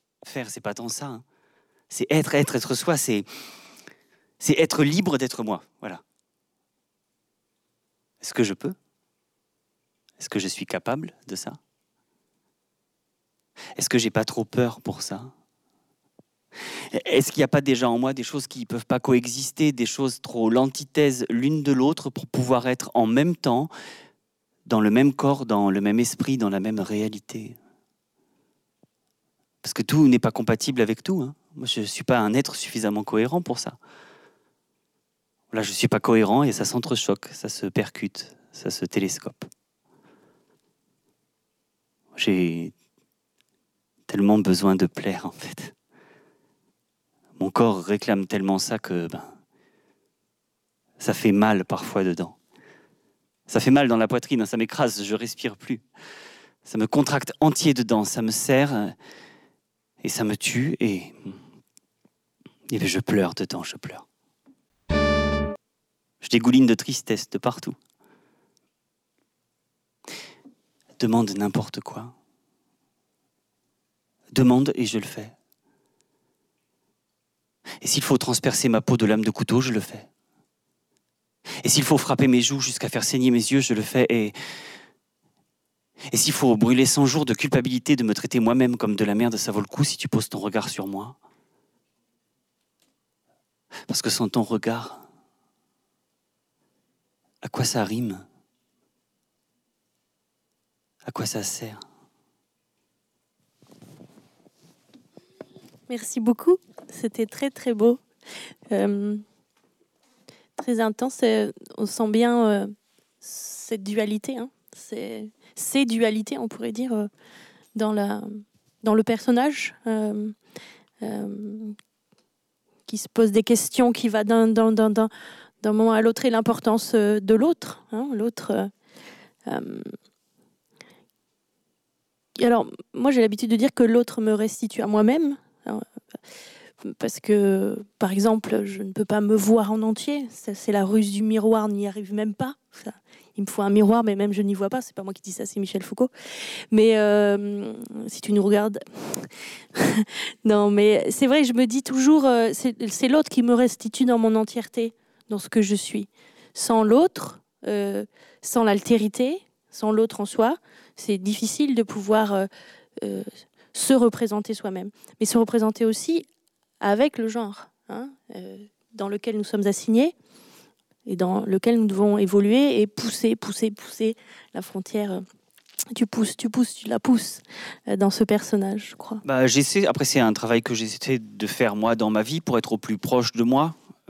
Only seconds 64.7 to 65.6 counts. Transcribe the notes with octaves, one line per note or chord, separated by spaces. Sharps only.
D2 G#3 D4 D5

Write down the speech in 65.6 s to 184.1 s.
Je dégouline de tristesse de partout. Demande n'importe quoi. Demande et je le fais. Et s'il faut transpercer ma peau de lame de couteau, je le fais. Et s'il faut frapper mes joues jusqu'à faire saigner mes yeux, je le fais. Et, s'il faut brûler 100 jours de culpabilité de me traiter moi-même comme de la merde, ça vaut le coup si tu poses ton regard sur moi. Parce que sans ton regard, à quoi ça rime? À quoi ça sert? Merci beaucoup. C'était très très beau. Euh, très intense. On sent bien euh, cette dualité. Hein. Ces dualités, on pourrait dire, euh, dans, le personnage. qui se pose des questions, qui va d'un moment à l'autre et l'importance de l'autre. Hein, l'autre. alors, moi, j'ai l'habitude de dire que l'autre me restitue à moi-même parce que, par exemple, je ne peux pas me voir en entier. C'est la ruse du miroir, n'y arrive même pas. il me faut un miroir, mais même je n'y vois pas. C'est pas moi qui dis ça, c'est Michel Foucault. Mais euh, si tu nous regardes, non, mais c'est vrai. Je me dis toujours, euh, c'est l'autre qui me restitue dans mon entièreté, dans ce que je suis. Sans l'autre, euh, sans l'altérité, sans l'autre en soi, c'est difficile de pouvoir se représenter soi-même, mais se représenter aussi avec le genre hein, euh, dans lequel nous sommes assignés et dans lequel nous devons évoluer et pousser, pousser, pousser la frontière. Euh, tu pousses, tu pousses, tu la pousses euh, dans ce personnage, je crois. Bah, j'essaie. Après, c'est un travail que j'essaie de faire moi dans ma vie pour être au plus proche de moi.